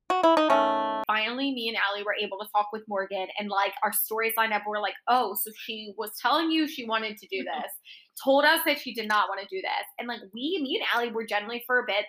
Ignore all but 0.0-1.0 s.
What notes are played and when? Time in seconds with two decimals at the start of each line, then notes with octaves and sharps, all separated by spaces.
0.10 F#4
0.23 E4
0.37 D#4
0.50 D#3 A3 C#4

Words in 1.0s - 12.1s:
Finally, me and Allie were able to talk with Morgan, and like our stories lined up. We're like, oh, so she was telling you she wanted to do this. Told us that she did not want to do this. And like we, me and Allie were generally for a bit.